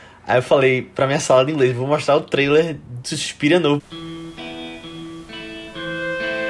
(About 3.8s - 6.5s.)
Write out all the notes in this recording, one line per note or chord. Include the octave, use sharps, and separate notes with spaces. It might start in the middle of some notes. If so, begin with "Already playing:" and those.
E3
B3 E4
E3
A3 E4
E3 C5
A3 E4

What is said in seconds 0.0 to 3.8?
Aí eu falei pra minha sala de inglês, vou mostrar o trailer de Suspiria novo